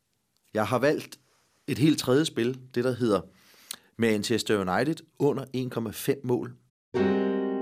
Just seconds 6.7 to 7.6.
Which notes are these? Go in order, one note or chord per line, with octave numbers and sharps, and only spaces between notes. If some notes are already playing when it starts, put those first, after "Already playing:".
G3 G#3 C4 F#4 G4 A#4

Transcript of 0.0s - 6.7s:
Jeg har valgt et helt tredje spil, det der hedder Manchester United under 1,5 mål.